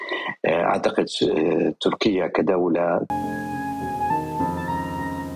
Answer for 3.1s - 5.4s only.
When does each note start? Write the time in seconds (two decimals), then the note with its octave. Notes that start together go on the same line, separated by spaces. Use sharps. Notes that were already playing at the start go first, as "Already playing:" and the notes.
Already playing: F1 D3 G#5
3.23 F1
3.51 C#3
3.80 E1
4.00 G#5
4.10 D#3 A5
4.39 F2
4.57 A5
4.68 C#2 A#5
4.98 C#2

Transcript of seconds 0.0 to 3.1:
أعتقد تركيا كدولة